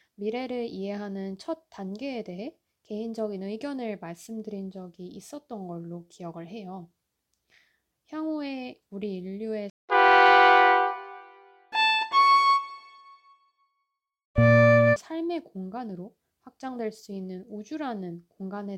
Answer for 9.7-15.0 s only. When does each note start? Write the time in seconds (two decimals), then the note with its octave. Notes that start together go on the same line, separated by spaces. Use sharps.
9.91 F4 G4 B4 F#5
11.75 A5
12.13 C#6
14.38 A#2 D5